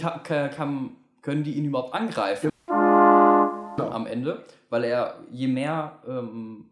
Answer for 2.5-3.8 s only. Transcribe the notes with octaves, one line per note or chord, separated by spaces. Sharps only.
G#3 D4 F4